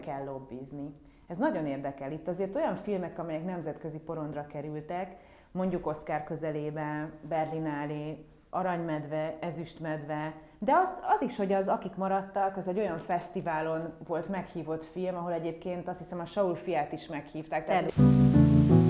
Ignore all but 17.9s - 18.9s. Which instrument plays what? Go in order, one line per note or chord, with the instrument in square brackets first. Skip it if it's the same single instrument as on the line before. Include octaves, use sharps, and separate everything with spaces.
[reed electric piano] D2 C#3 G3 B3
E2 C#3 E3 A3 D4
A2 E3 B3 F#4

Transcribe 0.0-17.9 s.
kell lobbizni. Ez nagyon érdekel. Itt azért olyan filmek, amelyek nemzetközi porondra kerültek, mondjuk Oscar közelébe, Berlinálé, Aranymedve, Ezüstmedve, de az, az is, hogy az Akik maradtak, az egy olyan fesztiválon volt meghívott film, ahol egyébként azt hiszem a Saul fiát is meghívták. Tehát,